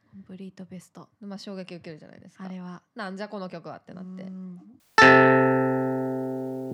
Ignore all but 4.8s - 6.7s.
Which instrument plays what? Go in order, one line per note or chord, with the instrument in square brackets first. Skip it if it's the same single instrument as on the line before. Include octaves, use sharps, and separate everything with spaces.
[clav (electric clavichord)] C3 A4